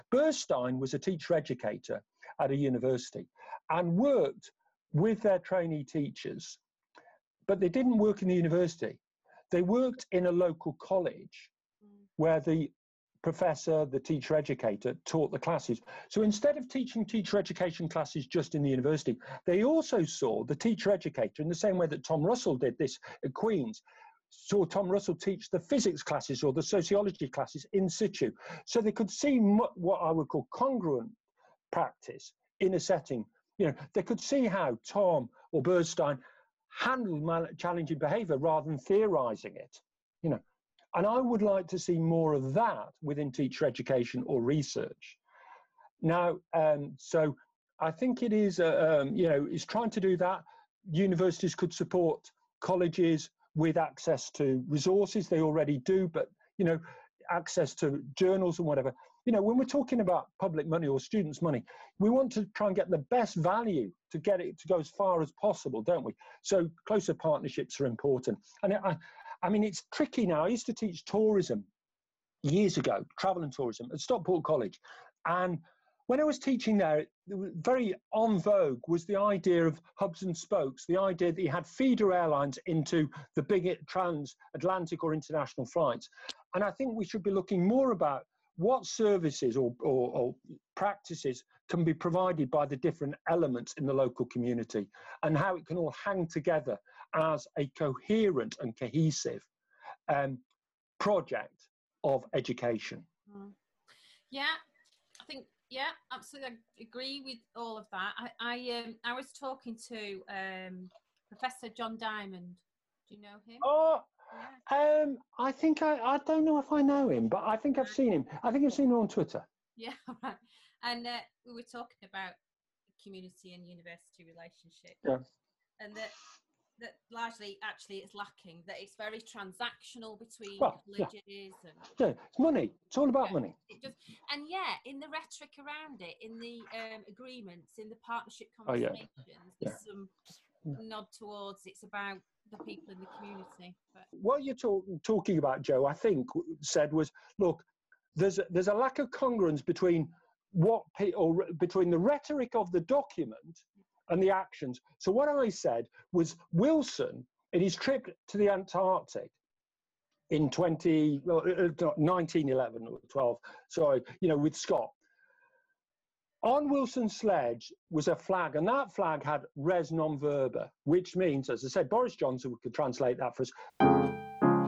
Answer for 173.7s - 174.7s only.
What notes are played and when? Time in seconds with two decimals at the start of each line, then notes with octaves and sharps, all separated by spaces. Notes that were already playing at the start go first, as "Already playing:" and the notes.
173.80 F2 C#3 F3 G#3 G5
174.42 C#3 F3 G#3